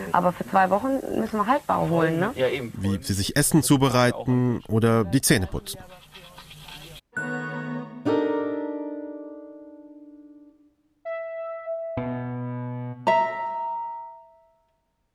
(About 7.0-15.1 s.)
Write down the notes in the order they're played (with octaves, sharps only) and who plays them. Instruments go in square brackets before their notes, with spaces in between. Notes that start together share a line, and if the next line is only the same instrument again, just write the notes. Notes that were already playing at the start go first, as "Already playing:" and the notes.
[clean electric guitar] D#3 A3 [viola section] B3 C#5 A#5 [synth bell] F#6
[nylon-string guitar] D4 D#4 G4 A4 A#4
[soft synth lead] E5
[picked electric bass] B2
[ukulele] E5 A#5